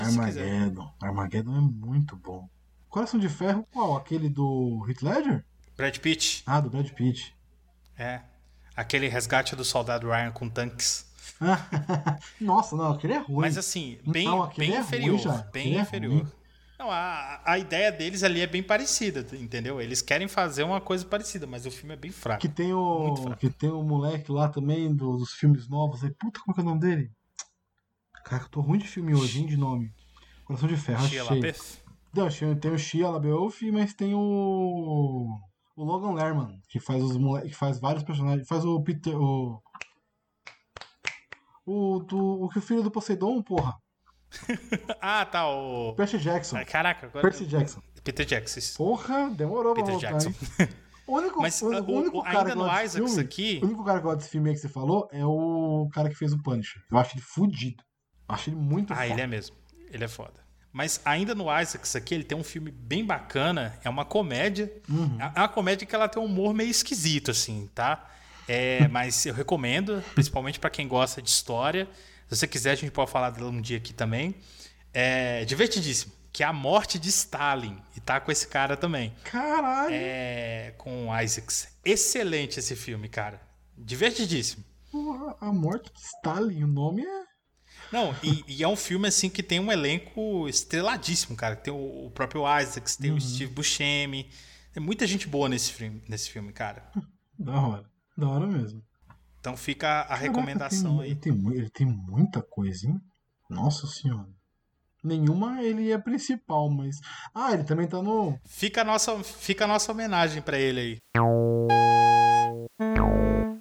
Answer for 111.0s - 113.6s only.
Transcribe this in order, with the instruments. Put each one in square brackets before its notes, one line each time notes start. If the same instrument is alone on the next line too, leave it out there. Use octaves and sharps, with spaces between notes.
[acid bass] A#2
[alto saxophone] G#5
A3
[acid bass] G#1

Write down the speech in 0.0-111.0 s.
Armageddon. Armageddon é muito bom. Coração de Ferro, qual? Aquele do Heath Ledger? Brad Pitt, Ah, do Brad Pitt. é. Aquele resgate do soldado Ryan com tanques. Nossa, não, aquele é ruim. Mas assim, bem, aquele bem é ruim inferior. já. Bem Aquele é inferior. ruim. Não, a, a ideia deles ali é bem parecida, entendeu? Eles querem fazer uma coisa parecida, mas o filme é bem fraco. Que tem o. Que tem o moleque lá também do- dos filmes novos. Aí, puta, como é que é o nome dele? Cara, eu tô ruim de filme hoje, hein, de nome. Coração de Ferro, achei. Não, tem o Shia LaBeouf, mas tem o. O Logan Lerman, que faz os que faz vários personagens. Faz o Peter. O. O, do, o que o filho do Poseidon, porra. Ah, tá, o... Percy Jackson. Ah, Caraca, agora... Percy Jackson. Peter Jackson. Porra, demorou pra Peter voltar, Jackson. hein? O único, Mas, o, uh, o único o- cara ainda que no Isaacs filme, aqui- O único cara que gosta desse filme aí que você falou é o cara que fez o Punisher. Eu acho ele fudido. Eu acho ele muito Ah, foda. ele é mesmo. Ele é foda. Mas ainda no Isaacs aqui, ele tem um filme bem bacana. É uma comédia. Uhum. É uma comédia que ela tem um humor meio esquisito, assim, tá? É, mas eu recomendo, principalmente pra quem gosta de história. Se você quiser, a gente pode falar dela um dia aqui também. É divertidíssimo. Que é a morte de Stalin. E tá com esse cara também. Caralho. É, com o Isaacs. Excelente esse filme, cara. Divertidíssimo. Porra, a morte de Stalin, o nome é. Não, e, e é um filme assim que tem um elenco estreladíssimo, cara. Tem o, o próprio Isaacs, tem o Steve Buscemi. Tem muita gente boa nesse filme, nesse filme, cara. Da hora. Da hora mesmo. Então fica a Caraca, recomendação tem, aí. Ele tem, ele tem muita coisa, hein? Nossa senhora. Nenhuma ele é principal, mas. Ah, ele também tá no. Fica a nossa, fica a nossa homenagem pra ele aí.